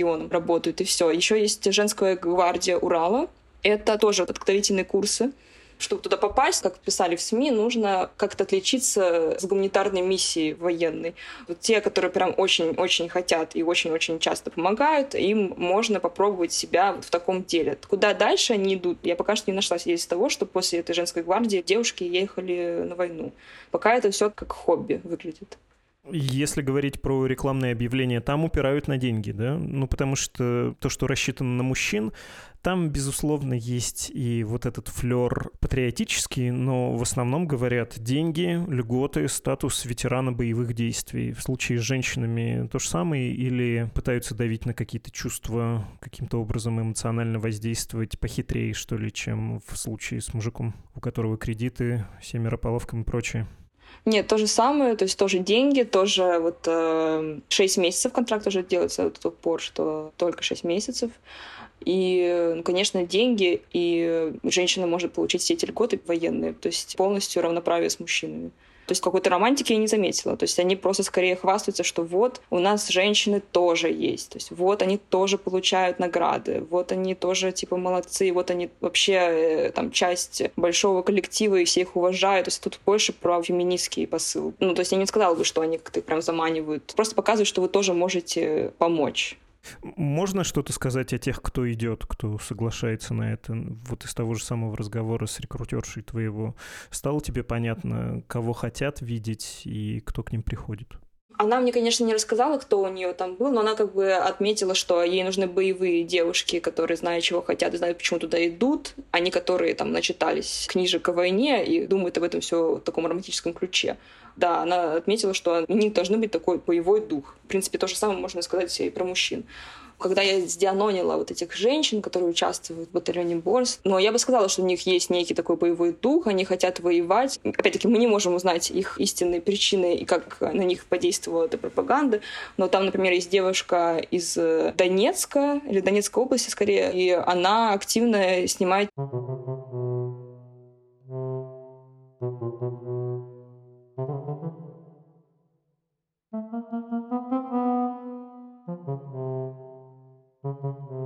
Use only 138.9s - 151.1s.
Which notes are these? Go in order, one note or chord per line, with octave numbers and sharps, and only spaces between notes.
C#3
B2
C3
C3
B2
C3
B2
A#2
B2
B2
C3
D3
C#3
D3
E3
A3
A#3
A#3
A#3
B3
C4
B3
F3
C#3
C3
C#3
C#3
C3